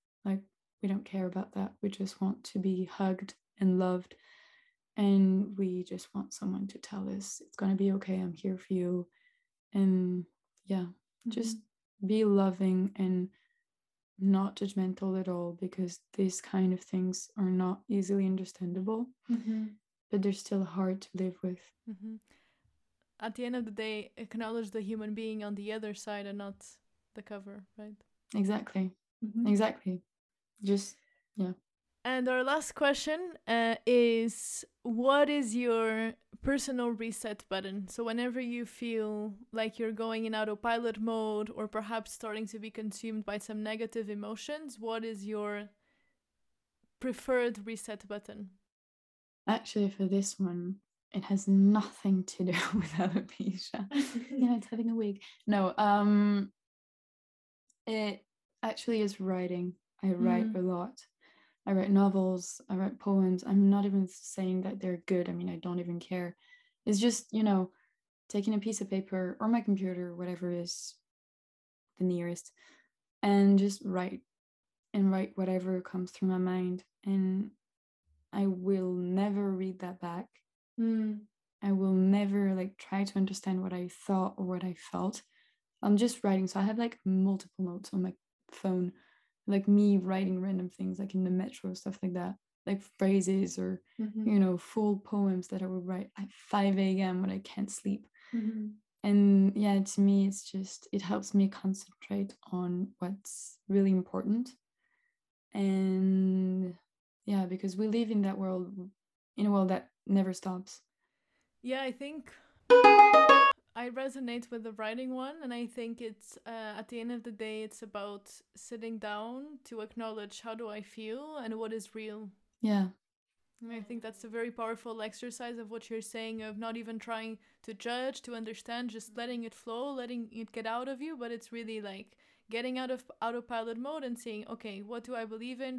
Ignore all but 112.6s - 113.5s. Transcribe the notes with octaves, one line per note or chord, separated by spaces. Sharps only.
B4
G#4
G#4
D#5
C#5